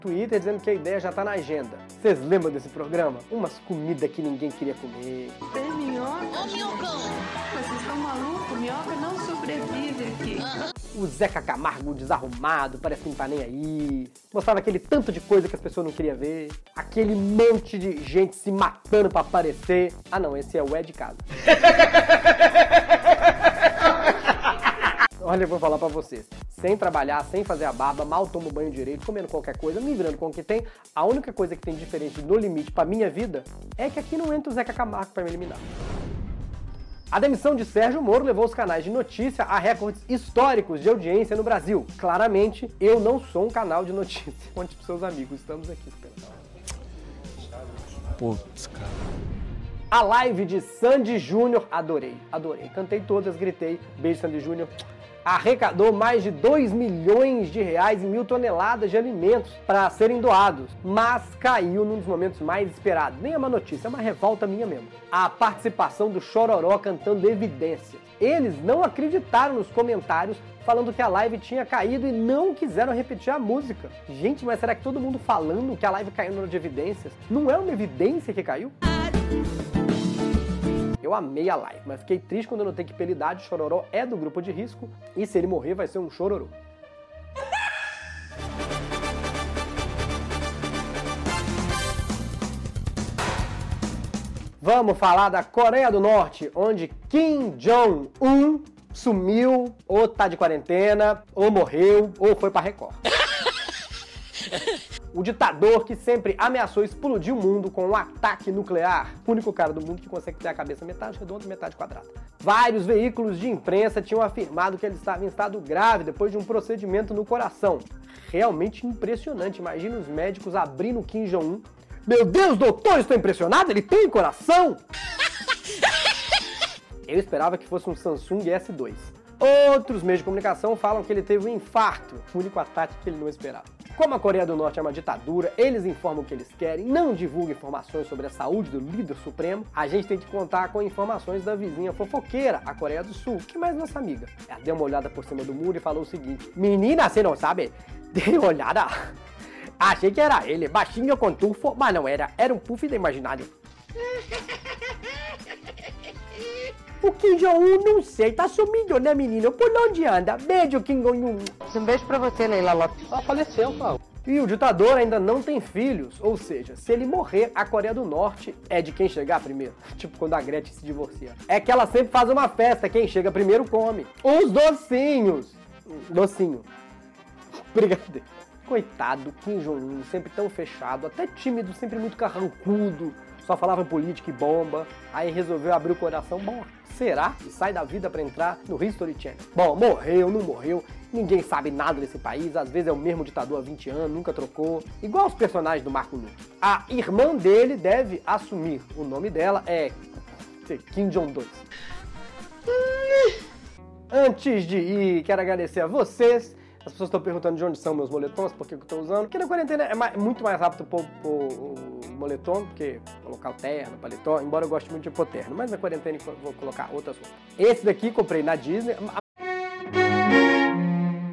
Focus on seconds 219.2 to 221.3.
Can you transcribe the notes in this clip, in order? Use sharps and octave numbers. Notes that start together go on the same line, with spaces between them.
F#4
G#2 F#4
C#4 F4 A#4
F3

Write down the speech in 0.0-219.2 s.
Twitter dizendo que a ideia já tá na agenda. Vocês lembram desse programa? Umas comidas que ninguém queria comer. Ô, minhocão! Vocês estão malucos? Minhoca não sobrevive aqui. O Zeca Camargo desarrumado, parece que não tá nem aí. Mostrava aquele tanto de coisa que as pessoas não queriam ver. Aquele monte de gente se matando pra aparecer. Ah não, esse é o Ed de casa. Olha, eu vou falar pra vocês. Sem trabalhar, sem fazer a barba, mal tomo banho direito, comendo qualquer coisa, me virando com o que tem, a única coisa que tem diferente no limite pra minha vida é que aqui não entra o Zeca Camargo pra me eliminar. A demissão de Sérgio Moro levou os canais de notícia a recordes históricos de audiência no Brasil. Claramente, eu não sou um canal de notícia. Conte pros seus amigos, estamos aqui esperando. Putz, cara. A live de Sandy Júnior, adorei, adorei. Cantei todas, gritei. Beijo, Sandy Júnior. Arrecadou mais de 2 milhões de reais e mil toneladas de alimentos para serem doados, mas caiu num dos momentos mais esperados. Nem é uma notícia, é uma revolta minha mesmo. A participação do Chororó cantando Evidência. Eles não acreditaram nos comentários falando que a live tinha caído e não quiseram repetir a música. Gente, mas será que todo mundo falando que a live caiu no de evidências? Não é uma evidência que caiu? Eu amei a live, mas fiquei triste quando eu notei que pela idade o Chororó é do grupo de risco e se ele morrer vai ser um chororô. Vamos falar da Coreia do Norte, onde Kim Jong-un sumiu, ou tá de quarentena, ou morreu, ou foi pra Record. O ditador que sempre ameaçou explodir o mundo com um ataque nuclear. O único cara do mundo que consegue ter a cabeça metade redonda e metade quadrada. Vários veículos de imprensa tinham afirmado que ele estava em estado grave depois de um procedimento no coração. Realmente impressionante. Imagina os médicos abrindo o Kim Jong-un. Meu Deus, doutor, estou impressionado, ele tem coração! Eu esperava que fosse um Samsung S2. Outros meios de comunicação falam que ele teve um infarto, o único ataque que ele não esperava. Como a Coreia do Norte é uma ditadura, eles informam o que eles querem, não divulgam informações sobre a saúde do líder supremo, a gente tem que contar com informações da vizinha fofoqueira, a Coreia do Sul, que mais nossa amiga. Ela deu uma olhada por cima do muro e falou o seguinte: Menina, você não sabe? Dei uma olhada. Achei que era ele, baixinho com tufo, mas não era, era um puff da imaginário. O Kim Jong-un, não sei, tá sumindo, né, menino? Por onde anda? Beijo, Kim Jong-un. Um beijo pra você, Leila Lopes. Ela faleceu, Paulo. E o ditador ainda não tem filhos, ou seja, se ele morrer, a Coreia do Norte é de quem chegar primeiro. Tipo quando a Gretchen se divorcia. É que ela sempre faz uma festa, quem chega primeiro come. Os docinhos. Docinho. Brigadeiro. Coitado, Kim Jong-un, sempre tão fechado, até tímido, sempre muito carrancudo, só falava política e bomba, aí resolveu abrir o coração, bom, será? E sai da vida para entrar no History Channel. Bom, morreu, não morreu, ninguém sabe nada desse país, às vezes é o mesmo ditador há 20 anos, nunca trocou, igual os personagens do Marco Luke. A irmã dele deve assumir, o nome dela é Kim Jong-2. Antes de ir, quero agradecer a vocês. As pessoas estão perguntando de onde são meus moletons, por que eu estou usando. Porque na quarentena é mais- muito mais rápido pôr, o moletom do que colocar o terno, paletó, embora eu goste muito de pôr terno. Mas na quarentena vou colocar outras roupas. Esse daqui comprei na Disney. A